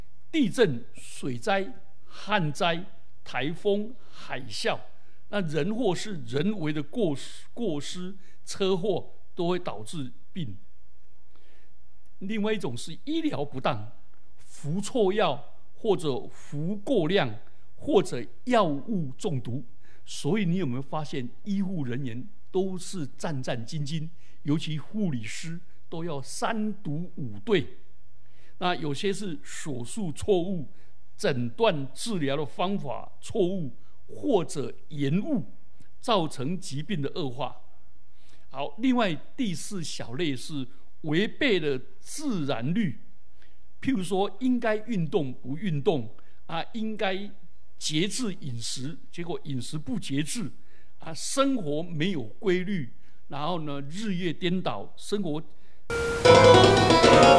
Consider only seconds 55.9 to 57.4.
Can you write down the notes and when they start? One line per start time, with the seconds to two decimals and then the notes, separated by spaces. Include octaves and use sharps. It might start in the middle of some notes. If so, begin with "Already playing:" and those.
Already playing: A#4
56.25 G#2 E3 B4
56.35 C5
56.44 B4
56.54 F#4
56.64 G4
56.77 F#4
56.90 E4
57.03 D#2 D3 F3 E4
57.13 D#4
57.23 C#4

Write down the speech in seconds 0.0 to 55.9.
地震、水灾、旱灾、台风、海啸。那人祸是人为的过失、过失、车祸都会导致病。另外一种是医疗不当，服错药或者服过量，或者药物中毒。所以你有没有发现，医护人员都是战战兢兢，尤其护理师都要三毒五对。那有些是手术错误、诊断治疗的方法错误或者延误，造成疾病的恶化。好，另外第四小类是违背了自然律，譬如说应该运动不运动啊，应该。节制饮食，结果饮食不节制，啊，生活没有规律，然后呢，日夜颠倒，生活